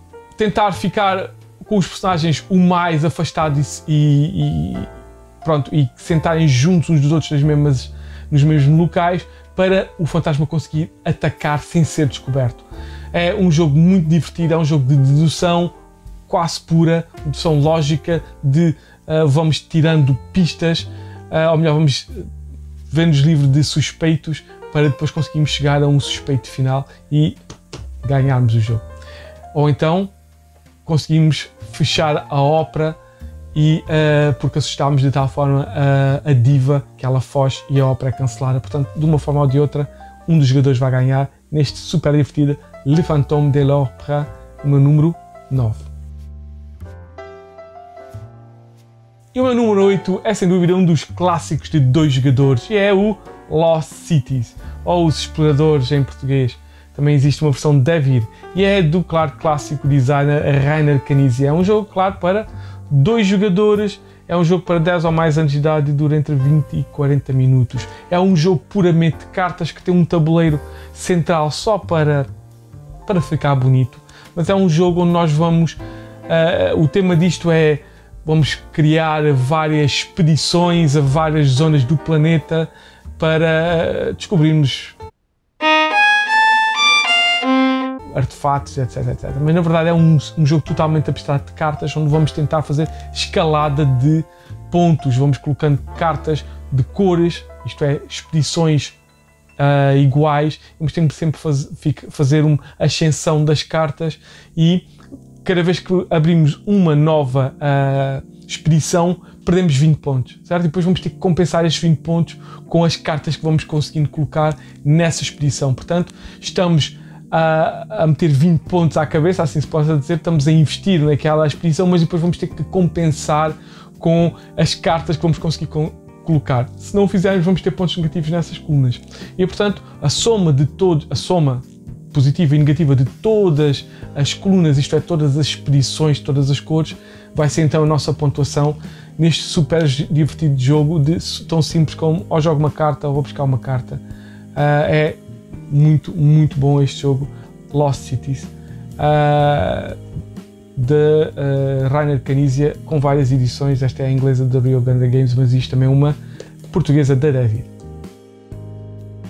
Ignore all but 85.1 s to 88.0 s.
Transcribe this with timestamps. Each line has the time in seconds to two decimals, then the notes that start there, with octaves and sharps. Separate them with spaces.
85.62 D#4
85.93 G#5
86.29 A5
86.76 D6
87.07 F5
87.45 C4